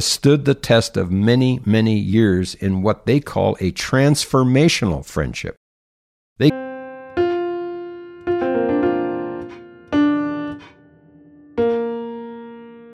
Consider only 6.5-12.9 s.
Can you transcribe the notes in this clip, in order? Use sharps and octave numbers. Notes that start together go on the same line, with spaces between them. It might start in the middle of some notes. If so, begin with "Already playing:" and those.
Already playing: C4
F4
F4
C4
A#3
D4
F4
D4
A#3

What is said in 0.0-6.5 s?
stood the test of many, many years in what they call a transformational friendship. They